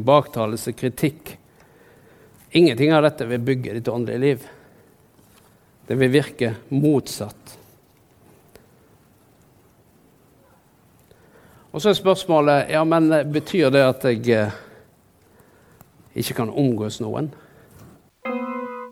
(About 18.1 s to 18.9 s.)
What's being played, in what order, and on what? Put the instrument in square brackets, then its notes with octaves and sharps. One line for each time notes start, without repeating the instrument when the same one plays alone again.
[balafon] A#3 [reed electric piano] B3 C5 [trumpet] B4 [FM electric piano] C6 D#6 E6